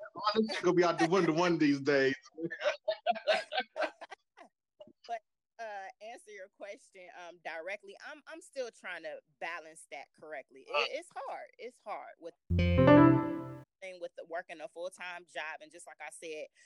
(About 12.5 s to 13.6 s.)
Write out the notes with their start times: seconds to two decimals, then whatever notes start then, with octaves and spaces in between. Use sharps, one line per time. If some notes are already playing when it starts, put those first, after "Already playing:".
Already playing: F2
12.59 F3
12.78 C3 C4
12.87 D4
12.97 E4